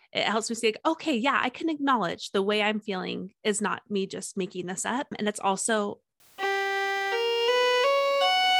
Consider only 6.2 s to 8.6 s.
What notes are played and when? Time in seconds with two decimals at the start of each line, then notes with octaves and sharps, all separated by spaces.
6.40 G4
7.12 A#4
7.48 B4
7.84 C#5
8.20 F#5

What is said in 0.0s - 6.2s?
It helps me say, okay, yeah, I can acknowledge the way I'm feeling is not me just making this up. And it's also